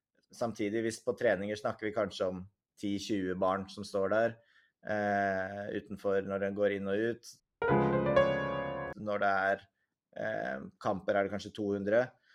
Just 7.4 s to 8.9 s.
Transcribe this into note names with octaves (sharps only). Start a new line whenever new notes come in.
A#4
D2 C#3 F3 G#3 B4
C5
D5
C#5